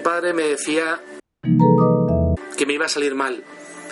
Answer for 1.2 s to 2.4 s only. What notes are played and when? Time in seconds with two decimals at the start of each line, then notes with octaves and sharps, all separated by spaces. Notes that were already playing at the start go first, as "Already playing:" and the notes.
1.43 C3 E3 F3 G3 A#3 D#4
1.60 G#4 A4 B4 A#5
1.78 B4 D#5 D6 D#6
2.08 E2 E5